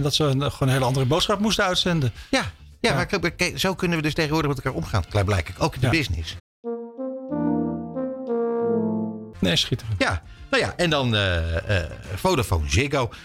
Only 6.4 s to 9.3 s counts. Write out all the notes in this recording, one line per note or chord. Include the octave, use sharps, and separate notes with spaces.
A#3
C4
E2 E3 A#3 D4
C4
A#3
A2 F3 A3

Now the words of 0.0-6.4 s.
En dat ze een, gewoon een hele andere boodschap moesten uitzenden. Ja, ja, maar kijk, kijk, zo kunnen we dus tegenwoordig met elkaar omgaan. Klaarblijkelijk, ook in de business.